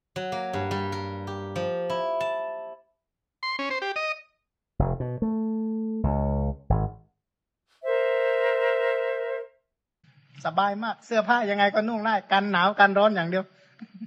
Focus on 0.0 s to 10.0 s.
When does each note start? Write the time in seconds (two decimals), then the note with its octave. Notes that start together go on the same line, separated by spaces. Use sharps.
0.16 F#3
0.32 A#3
0.53 G2
0.71 G3
0.92 A#4
1.27 G4
1.56 F3
1.90 E4
2.20 A5
3.43 C6
3.59 C#4
3.70 C5
3.82 G4
3.96 D#5
4.79 F1
5.00 B2
5.22 A3
6.03 C#2
6.70 G#1
7.84 A#4 C5 E5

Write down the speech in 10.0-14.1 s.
สบายมากเสื้อผ้ายังไงก็นุ่งได้กันหนาวกันร้อนอย่างเดียว